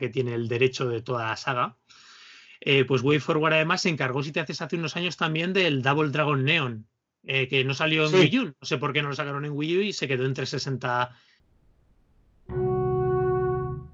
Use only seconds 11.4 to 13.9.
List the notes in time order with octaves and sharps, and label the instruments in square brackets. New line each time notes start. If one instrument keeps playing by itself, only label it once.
[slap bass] D#1 C2 [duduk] F#4